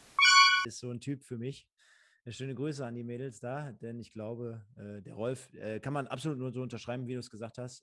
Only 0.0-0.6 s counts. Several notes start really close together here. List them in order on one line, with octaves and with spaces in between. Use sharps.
C#6 D7 F#6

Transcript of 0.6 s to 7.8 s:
ist so ein Typ für mich. Schöne Grüße an die Mädels da, denn ich glaube, äh, der Rolf äh, kann man absolut nur so unterschreiben, wie du es gesagt hast.